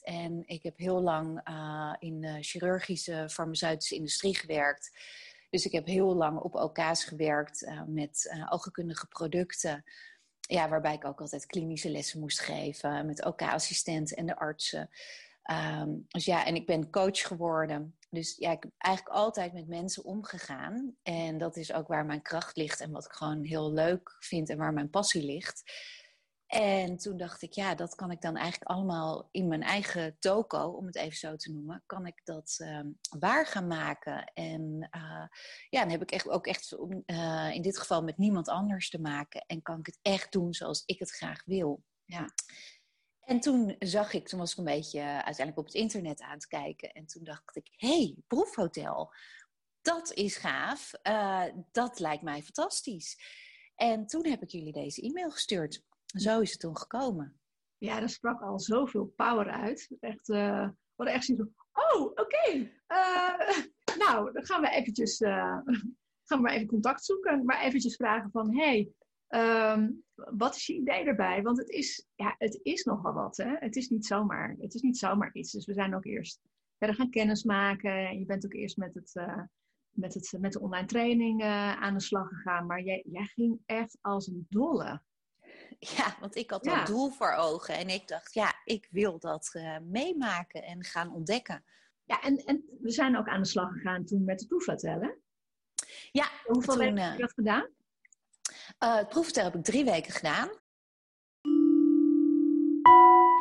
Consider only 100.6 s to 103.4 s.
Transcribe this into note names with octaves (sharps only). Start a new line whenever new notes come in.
D4 E4
F4 F#5 B5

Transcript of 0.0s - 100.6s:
En ik heb heel lang in de chirurgische farmaceutische industrie gewerkt. Dus ik heb heel lang op OK's gewerkt met oogkundige producten. Ja, waarbij ik ook altijd klinische lessen moest geven met OK-assistenten en de artsen. Um, dus ja, en ik ben coach geworden. Dus ja, ik heb eigenlijk altijd met mensen omgegaan. En dat is ook waar mijn kracht ligt en wat ik gewoon heel leuk vind en waar mijn passie ligt. En toen dacht ik, ja, dat kan ik dan eigenlijk allemaal in mijn eigen toko, om het even zo te noemen, kan ik dat um, waar gaan maken. En uh, ja, dan heb ik echt, ook echt uh, in dit geval met niemand anders te maken. En kan ik het echt doen zoals ik het graag wil. Ja. En toen zag ik, toen was ik een beetje uiteindelijk op het internet aan het kijken. En toen dacht ik, hé, hey, proefhotel. Dat is gaaf. Uh, dat lijkt mij fantastisch. En toen heb ik jullie deze e-mail gestuurd. Zo is het toen gekomen. Ja, er sprak al zoveel power uit. Echt, uh, we echt zien oh, oké. Nou, dan gaan we eventjes, gaan we maar even contact zoeken. Maar eventjes vragen van, hey, Um, wat is je idee erbij? Want het is, ja, het is nogal wat. Hè? Het, is niet zomaar, het is niet zomaar iets. Dus we zijn ook eerst verder gaan kennismaken. Je bent ook eerst met, het, uh, met, het, met de online training uh, aan de slag gegaan. Maar jij, jij ging echt als een dolle. Ja, want ik had ja. dat doel voor ogen. En ik dacht, ja, ik wil dat uh, meemaken en gaan ontdekken. Ja, en, en we zijn ook aan de slag gegaan toen met de proefvertellen. Ja, hoeveel toen, weken heb je dat gedaan? Uh, het proefvertel heb ik drie weken gedaan.